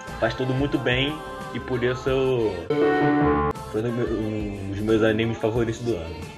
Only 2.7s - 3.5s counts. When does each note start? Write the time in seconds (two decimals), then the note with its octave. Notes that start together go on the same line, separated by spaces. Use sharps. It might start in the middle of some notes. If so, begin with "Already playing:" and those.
Already playing: D3 A4
2.81 F#4
3.01 D3
3.21 D2